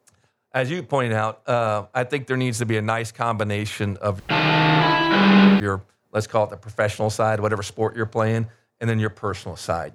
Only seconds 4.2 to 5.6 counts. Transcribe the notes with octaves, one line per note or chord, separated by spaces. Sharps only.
D#3 F5 A5
E4
G3 G#3 F#4 G4 B4